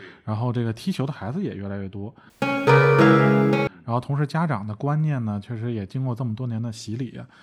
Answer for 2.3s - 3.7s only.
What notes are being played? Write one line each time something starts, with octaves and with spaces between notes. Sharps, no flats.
C#4
C#3 A#4 B4 D5
E3 G#3 E5 F5
C#4